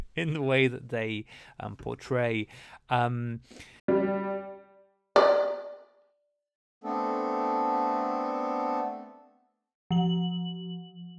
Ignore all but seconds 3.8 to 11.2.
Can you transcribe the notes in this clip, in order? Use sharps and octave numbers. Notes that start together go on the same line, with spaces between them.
G3
D5
A3 B3 C4 D4 A4
F3 F#7